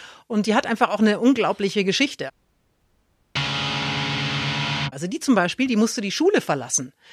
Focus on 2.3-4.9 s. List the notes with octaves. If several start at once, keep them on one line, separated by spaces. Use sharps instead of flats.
D2 C#3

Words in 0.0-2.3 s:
Und die hat einfach auch eine unglaubliche Geschichte.